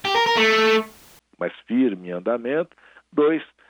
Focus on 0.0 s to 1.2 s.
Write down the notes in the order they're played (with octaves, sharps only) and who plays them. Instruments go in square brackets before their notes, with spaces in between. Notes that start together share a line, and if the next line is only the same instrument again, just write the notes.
[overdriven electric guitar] G4
A#4
A#4
A3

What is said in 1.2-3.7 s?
mas firme em andamento, dois